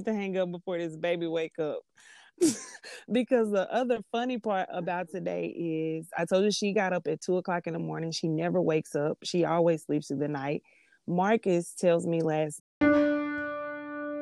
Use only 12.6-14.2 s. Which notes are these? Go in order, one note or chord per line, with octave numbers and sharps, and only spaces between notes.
D4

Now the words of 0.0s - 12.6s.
to hang up before this baby wake up. because the other funny part about today is I told you she got up at two o'clock in the morning. She never wakes up. She always sleeps through the night. Marcus tells me last